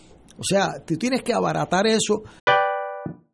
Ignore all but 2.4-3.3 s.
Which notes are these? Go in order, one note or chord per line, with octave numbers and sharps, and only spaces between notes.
B4 D5 G5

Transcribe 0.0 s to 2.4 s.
O sea, tú tienes que abaratar eso